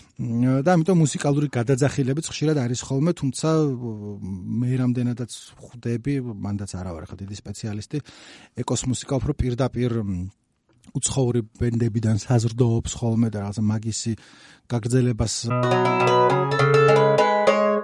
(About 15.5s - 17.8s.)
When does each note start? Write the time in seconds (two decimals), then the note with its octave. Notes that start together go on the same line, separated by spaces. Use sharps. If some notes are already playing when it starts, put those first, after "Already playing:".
Already playing: B2
15.63 F#4
15.71 F#3
15.85 E4
16.00 B2
16.07 B4
16.30 C#3 G#4
16.51 A4
16.59 C#3
16.74 A4
16.88 G#3
16.96 B4
17.18 G#3 B4
17.47 G#3 C#5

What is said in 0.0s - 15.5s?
და ამიტომ მუსიკალური გადაძახილებიც ხშირად არის ხოლმე თუმცა მე რამდენადაც ხვდები მანდაც არა ვარ ხა დიდი სპეციალისტი ეკოს მუსიკა უფრო პირდაპირ უცხოური ბენდებიდან საზრდოობს ხოლმე და რაღაცა მაგისი გაგრძელებას